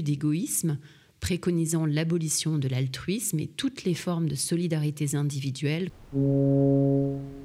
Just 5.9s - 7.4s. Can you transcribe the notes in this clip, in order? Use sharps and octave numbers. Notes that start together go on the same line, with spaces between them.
C#3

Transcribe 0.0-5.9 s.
d'égoïsme, préconisant l'abolition de l'altruisme et toutes les formes de solidarités individuelles